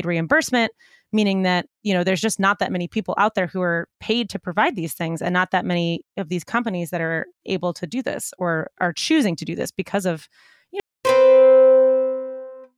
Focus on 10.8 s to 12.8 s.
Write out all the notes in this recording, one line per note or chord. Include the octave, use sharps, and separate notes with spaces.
C4 B4 C5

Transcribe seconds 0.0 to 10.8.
reimbursement meaning that you know there's just not that many people out there who are paid to provide these things and not that many of these companies that are able to do this or are choosing to do this because of you